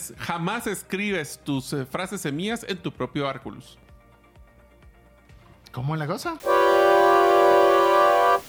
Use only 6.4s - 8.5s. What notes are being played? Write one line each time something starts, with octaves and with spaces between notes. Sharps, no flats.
F4 G4 B4 C#5 D5 G5